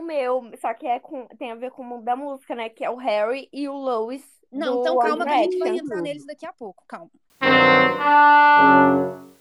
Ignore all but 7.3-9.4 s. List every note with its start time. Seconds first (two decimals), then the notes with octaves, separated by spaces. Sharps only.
7.42 G2 D#3 F#3 C4
8.00 D4
8.56 F#2 C#3 F#3